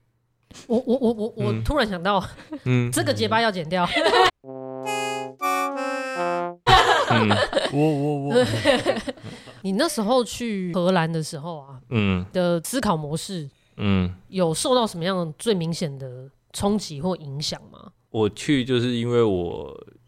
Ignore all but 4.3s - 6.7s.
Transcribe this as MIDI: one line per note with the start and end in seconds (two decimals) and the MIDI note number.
4.45 5.29 48
4.86 5.29 68
5.42 6.03 61
5.42 5.66 66
5.42 5.66 86
5.74 6.39 60
6.16 6.50 53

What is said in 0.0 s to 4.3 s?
我我我我我突然想到，嗯， 这个结巴要剪掉，